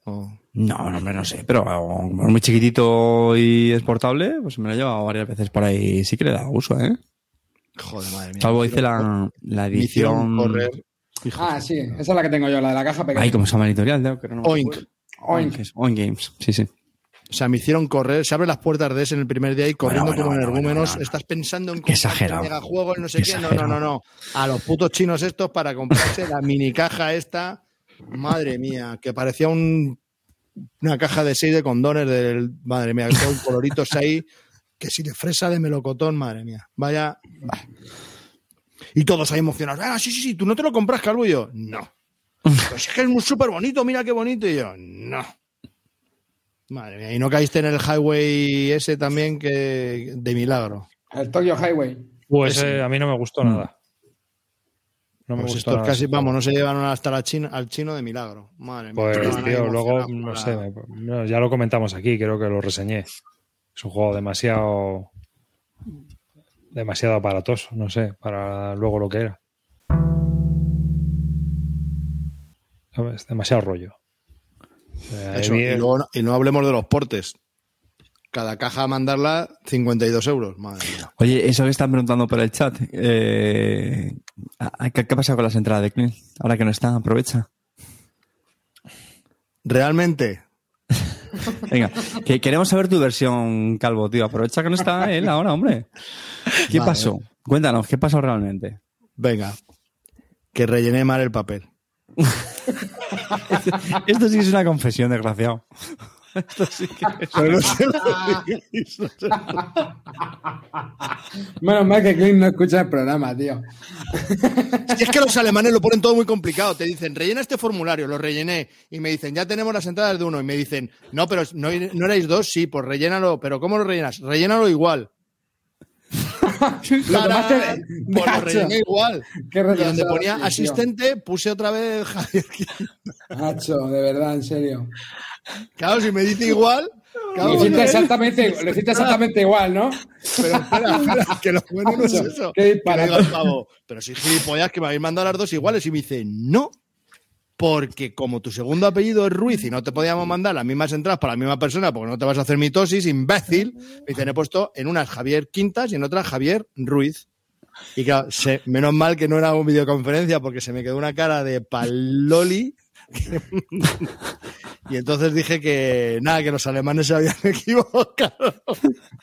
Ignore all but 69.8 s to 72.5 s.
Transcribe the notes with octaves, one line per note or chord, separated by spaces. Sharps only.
D2 E3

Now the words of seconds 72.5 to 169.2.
¿Sabes? Demasiado rollo. Eso, a y, luego no- y no hablemos de los portes. cada caja mandarla 52 euros. Madre mía. Oye, eso que están preguntando por el chat, eh, ¿qué, qué pasa con las entradas de Clean? Ahora que no está, aprovecha. Realmente, Venga, que queremos saber tu versión, Calvo, tío. Aprovecha que no está él ahora, hombre. ¿Qué Vale. pasó? Cuéntanos, ¿qué pasó realmente? venga, que rellené mal el papel. Esto sí es una confesión, desgraciado. Esto sí que es- Pero no se lo digáis, no se lo- Menos mal que Clint no escucha el programa, tío. Si es que los alemanes lo ponen todo muy complicado. Te dicen, rellena este formulario, lo rellené. Y me dicen, ya tenemos las entradas de uno. Y me dicen, no, pero no, no erais dos, sí, pues rellénalo. Pero ¿cómo lo rellenas? Rellénalo igual. Lo tomaste de- rellené igual. Qué Y donde ponía tío. asistente, puse otra vez Javier. Nacho, de verdad, en serio. Claro, si me dice igual. claro, Lo hiciste exactamente, lo hiciste exactamente igual, ¿no? Pero espera, espera, que lo bueno no es eso. qué Que disparate. le digo al pavo, pero si gilipollas que me habéis mandado las dos iguales. Y me dice, no, porque como tu segundo apellido es Ruiz y no te podíamos mandar las mismas entradas para la misma persona porque no te vas a hacer mitosis, imbécil, me dicen, he puesto en unas Javier Quintas y en otras Javier Ruiz. Y claro, se- menos mal que no era una videoconferencia porque se me quedó una cara de paloli. y entonces dije que nada, que los alemanes se habían equivocado.